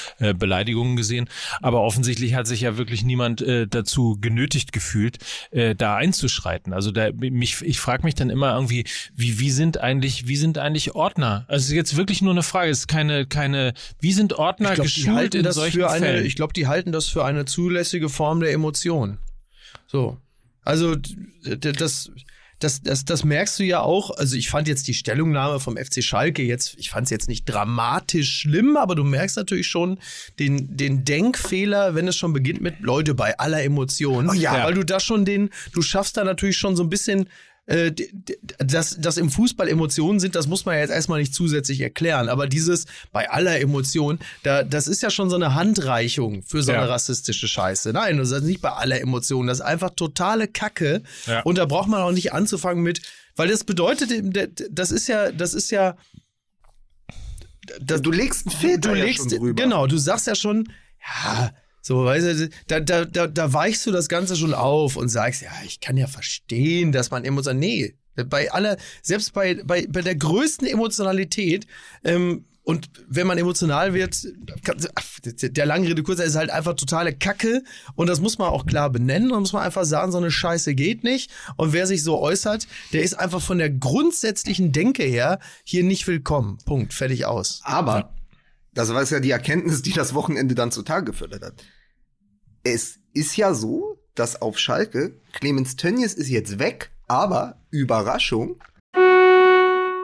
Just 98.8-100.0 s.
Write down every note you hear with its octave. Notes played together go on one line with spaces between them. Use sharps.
F#4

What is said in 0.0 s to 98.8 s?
äh, Beleidigungen gesehen. Aber offensichtlich hat sich ja wirklich niemand äh, dazu genötigt gefühlt, äh, da einzuschreiten. Also da mich, ich frage mich dann immer irgendwie, wie wie sind eigentlich wie sind eigentlich Ordner? Also es ist jetzt wirklich nur eine Frage, es ist keine keine, wie sind Ordner die geschult in solchen eine, Fällen? ich glaube, die halten das für eine zulässige Form der Emotion. So. Also das, das, das, das merkst du ja auch. Also ich fand jetzt die Stellungnahme vom FC Schalke jetzt, ich fand es jetzt nicht dramatisch schlimm, aber du merkst natürlich schon den, den Denkfehler, wenn es schon beginnt mit Leute bei aller Emotion. Oh ja. Weil du da schon den, du schaffst da natürlich schon so ein bisschen äh, dass, dass im Fußball Emotionen sind, das muss man ja jetzt erstmal nicht zusätzlich erklären. Aber dieses bei aller Emotion, da, das ist ja schon so eine Handreichung für so eine Ja. rassistische Scheiße. Nein, das ist nicht bei aller Emotionen. Das ist einfach totale Kacke. Ja. Und da braucht man auch nicht anzufangen mit, weil das bedeutet, das ist ja, das ist ja, das, du legst einen Filter du ja legst, schon drüber. genau, du sagst ja schon, ja, so, weißt du, da, da, da, da weichst du das Ganze schon auf und sagst, ja, ich kann ja verstehen, dass man emotional, nee, bei aller, selbst bei, bei, bei der größten Emotionalität, ähm, und wenn man emotional wird, kann, der lange Rede kurzer ist halt einfach totale Kacke und das muss man auch klar benennen und muss man einfach sagen, so eine Scheiße geht nicht und wer sich so äußert, der ist einfach von der grundsätzlichen Denke her hier nicht willkommen. Punkt, fertig aus. Aber, das war ja die Erkenntnis, die das Wochenende dann zutage gefördert hat. Es ist ja so, dass auf Schalke, Clemens Tönnies ist jetzt weg, aber Überraschung,